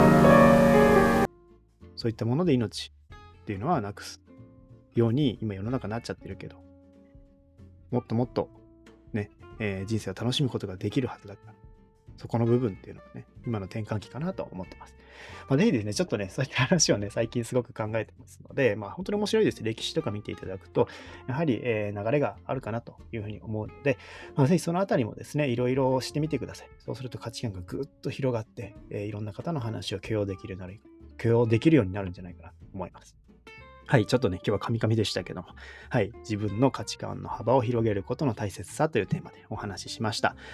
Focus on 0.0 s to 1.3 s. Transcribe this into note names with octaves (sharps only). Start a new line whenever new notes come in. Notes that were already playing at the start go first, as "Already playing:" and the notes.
Already playing: D#2 C#3 F#3 A#3 D#5
C#5
D5
G#4
G4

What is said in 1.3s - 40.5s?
そういったもので命っていうのはなくすように今世の中になっちゃってるけど、もっともっとね、えー、人生を楽しむことができるはずだから、そこの部分っていうのがね、今の転換期かなと思ってます。まあ、ぜひですね、ちょっとね、そういった話をね、最近すごく考えてますので、まあ、本当に面白いです。歴史とか見ていただくと、やはり、えー、流れがあるかなというふうに思うので、まあ、ぜひそのあたりもですね、いろいろしてみてください。そうすると価値観がぐっと広がって、えー、いろんな方の話を許容できるなる、許容できるようになるんじゃないかなと思います。はい、ちょっとね、今日はカミカミでしたけども、はい、自分の価値観の幅を広げることの大切さというテーマでお話ししました。